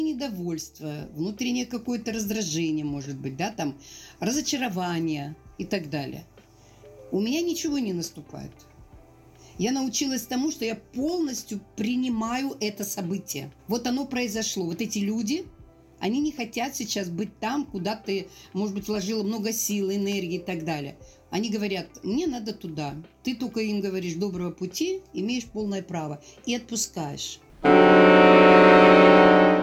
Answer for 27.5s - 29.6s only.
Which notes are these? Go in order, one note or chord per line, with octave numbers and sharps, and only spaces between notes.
D3 F#3 G3 C4 D#4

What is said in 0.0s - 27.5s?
недовольство, внутреннее какое-то раздражение, может быть, да, там, разочарование и так далее. У меня ничего не наступает. Я научилась тому, что я полностью принимаю это событие. Вот оно произошло. Вот эти люди, они не хотят сейчас быть там, куда ты, может быть, вложила много сил, энергии и так далее. Они говорят, мне надо туда. Ты только им говоришь доброго пути, имеешь полное право. И отпускаешь.